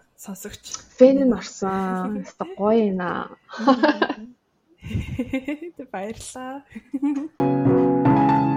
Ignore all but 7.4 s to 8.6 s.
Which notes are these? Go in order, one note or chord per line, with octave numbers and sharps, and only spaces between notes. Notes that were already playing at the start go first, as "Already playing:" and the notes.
Already playing: C#3 F#3 B3 G#5
C#3 F#3 B3
C#3 E3 G#3 A5
G#5
A5